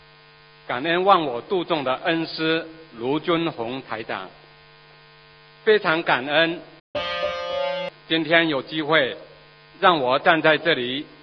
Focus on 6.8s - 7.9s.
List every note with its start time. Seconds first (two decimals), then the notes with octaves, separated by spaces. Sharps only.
6.95 F3 D5
7.23 D5
7.50 C#5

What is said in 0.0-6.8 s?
感恩忘我度众的恩师卢军宏台长，非常感恩